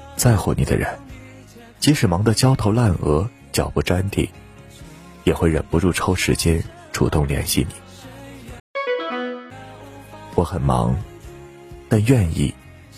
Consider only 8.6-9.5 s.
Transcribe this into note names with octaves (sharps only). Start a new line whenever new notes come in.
C#5
B4
E4
B3